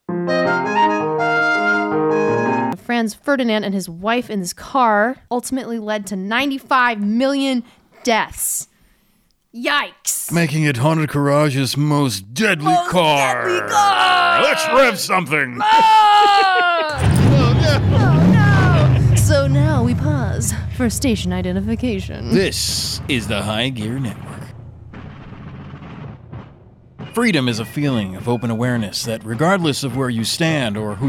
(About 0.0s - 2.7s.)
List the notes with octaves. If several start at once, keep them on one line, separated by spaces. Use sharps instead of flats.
F3
C4 D#5
C3 F5
G#3 G#5
A#5
D#4
G#5
D#3
D#3 F5
D#4
G#3
D#4
D#3
G#3 G#5
A#2
C3